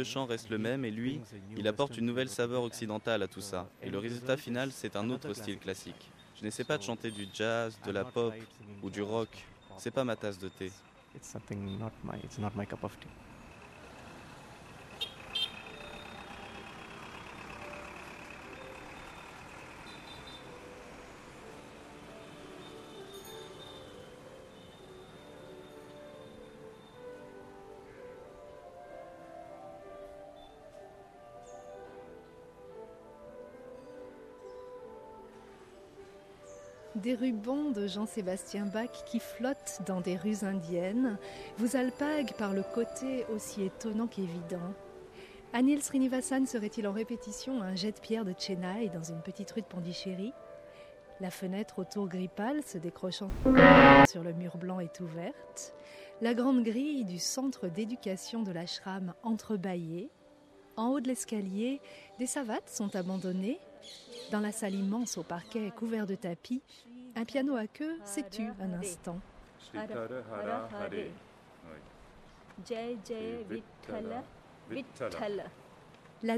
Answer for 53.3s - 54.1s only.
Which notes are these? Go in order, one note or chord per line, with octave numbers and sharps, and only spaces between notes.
C4
E2 B3 C#4
C#3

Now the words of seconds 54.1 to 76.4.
sur le mur blanc est ouverte. La grande grille du centre d'éducation de l'ashram entrebâillée. En haut de l'escalier, des savates sont abandonnées. Dans la salle immense au parquet couvert de tapis, un piano à queue s'étue un instant? La